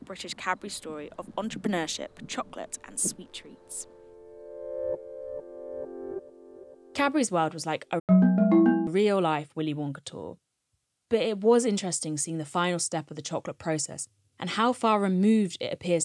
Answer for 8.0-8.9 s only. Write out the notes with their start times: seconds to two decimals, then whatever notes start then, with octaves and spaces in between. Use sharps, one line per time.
8.09 F#3
8.22 B3
8.38 G#3
8.52 E4
8.66 B3